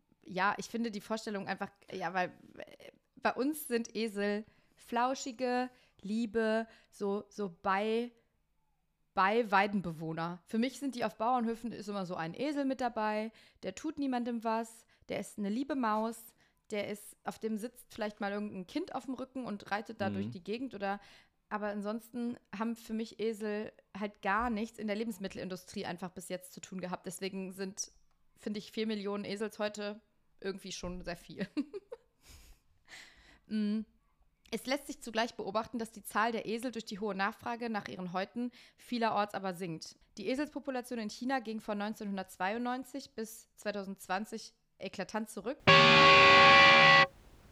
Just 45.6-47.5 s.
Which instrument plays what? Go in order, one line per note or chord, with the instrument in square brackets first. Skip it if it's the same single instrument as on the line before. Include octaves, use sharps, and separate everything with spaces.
[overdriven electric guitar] G4 C#5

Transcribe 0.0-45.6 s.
ja, ich finde die Vorstellung einfach, ja, weil äh, bei uns sind Esel flauschige Liebe, so, so bei, bei Weidenbewohner. Für mich sind die auf Bauernhöfen ist immer so ein Esel mit dabei, der tut niemandem was, der ist eine liebe Maus, der ist, auf dem sitzt vielleicht mal irgendein Kind auf dem Rücken und reitet da mhm. durch die Gegend oder aber ansonsten haben für mich Esel halt gar nichts in der Lebensmittelindustrie einfach bis jetzt zu tun gehabt. Deswegen sind, finde ich, vier Millionen Esels heute irgendwie schon sehr viel. mm. Es lässt sich zugleich beobachten, dass die Zahl der Esel durch die hohe Nachfrage nach ihren Häuten vielerorts aber sinkt. Die Eselspopulation in China ging von 1992 bis 2020 eklatant zurück.